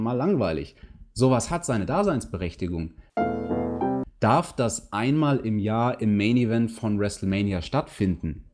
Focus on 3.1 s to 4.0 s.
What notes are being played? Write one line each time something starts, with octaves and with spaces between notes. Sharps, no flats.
E2 B2 A3 F5
E2 B2 A3
C3 G3 G5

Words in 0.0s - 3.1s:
mal langweilig. Sowas hat seine Daseinsberechtigung.